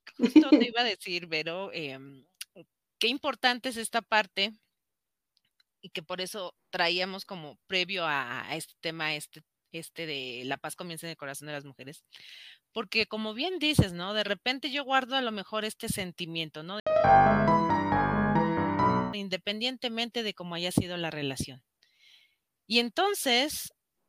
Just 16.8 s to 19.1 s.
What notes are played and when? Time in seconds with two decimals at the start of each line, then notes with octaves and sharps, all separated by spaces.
16.86 D#5
16.96 E5
17.04 G1 G5
17.26 G#3 E5
17.47 E3 B5
17.69 G2 A#5
17.91 G1 G#5
18.13 G#3
18.35 E3 A#5
18.57 G2
18.79 B1 B5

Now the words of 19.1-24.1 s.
Independientemente de cómo haya sido la relación. Y entonces